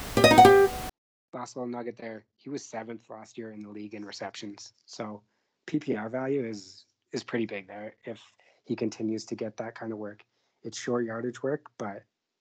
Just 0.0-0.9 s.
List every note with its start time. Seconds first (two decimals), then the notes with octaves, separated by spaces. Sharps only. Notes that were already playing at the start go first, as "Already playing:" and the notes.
0.17 G4
0.24 D#5
0.31 D#4
0.38 F#5
0.45 G4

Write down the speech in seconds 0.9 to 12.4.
last little nugget there, he was seventh last year in the league in receptions. So PPR value is is pretty big there if he continues to get that kind of work. It's short yardage work, but